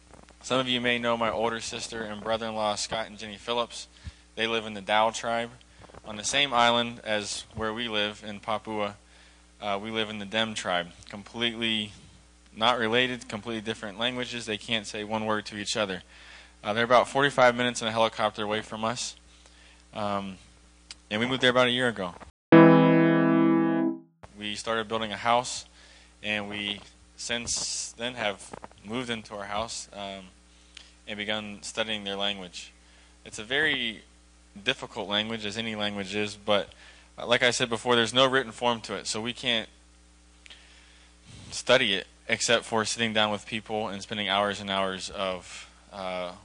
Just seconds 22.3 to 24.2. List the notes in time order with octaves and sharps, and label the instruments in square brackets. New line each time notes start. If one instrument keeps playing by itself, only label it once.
[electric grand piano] E3 [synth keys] G#3 C4 E4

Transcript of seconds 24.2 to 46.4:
We started building a house, and we since then have moved into our house um, and begun studying their language. It's a very difficult language, as any language is, but uh, like I said before, there's no written form to it, so we can't study it except for sitting down with people and spending hours and hours of, uh,